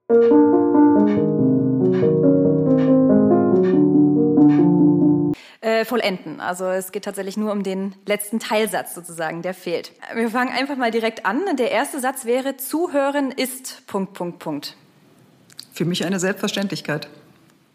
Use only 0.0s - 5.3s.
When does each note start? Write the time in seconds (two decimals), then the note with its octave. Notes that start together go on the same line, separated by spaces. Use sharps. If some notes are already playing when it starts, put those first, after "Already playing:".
0.10 A#3
0.31 D4
0.53 F4
0.74 D4
0.95 G#3
1.17 D#3
1.39 C3
1.59 C3
1.80 F#3
2.02 D#3
2.23 C#4
2.45 D#3
2.66 C4
2.88 C4
3.09 G#3
3.31 F4
3.52 F#3
3.73 D3
3.94 D3
4.16 A#3
4.37 D3
4.59 F3
4.80 D3
5.01 D3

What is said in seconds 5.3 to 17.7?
äh, vollenden. Also es geht tatsächlich nur um den letzten Teilsatz sozusagen, der fehlt. Wir fangen einfach mal direkt an. Der erste Satz wäre, zuhören ist Punkt, Punkt, Punkt. Für mich eine Selbstverständlichkeit.